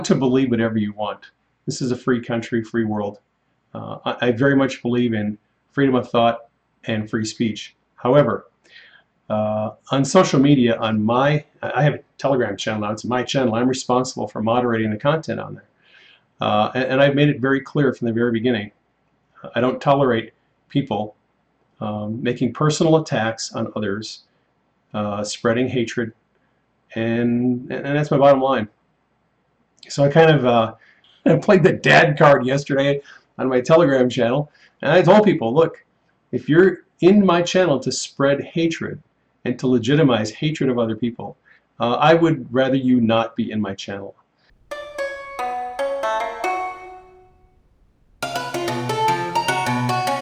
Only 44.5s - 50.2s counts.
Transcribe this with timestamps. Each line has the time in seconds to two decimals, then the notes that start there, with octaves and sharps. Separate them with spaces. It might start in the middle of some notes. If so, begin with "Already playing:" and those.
44.71 D5
44.98 C#5
45.39 B3
45.79 C#4
46.03 A3
46.20 A#3
46.44 F#4
48.23 F5
48.36 B4
48.54 F4
48.68 B2
48.89 A4
49.08 F3
49.35 A#5
49.48 F#4
49.66 B2
49.89 F#4
50.07 C#4